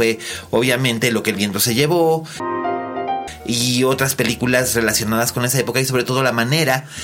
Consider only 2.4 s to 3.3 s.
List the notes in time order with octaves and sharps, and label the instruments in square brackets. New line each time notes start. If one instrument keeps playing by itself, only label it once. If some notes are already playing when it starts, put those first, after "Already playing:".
Already playing: [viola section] F3 C4 D#4 G4 D#5 [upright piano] A#5 C6
[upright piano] F5
F5
G5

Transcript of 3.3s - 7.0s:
y otras películas relacionadas con esa época y sobre todo la manera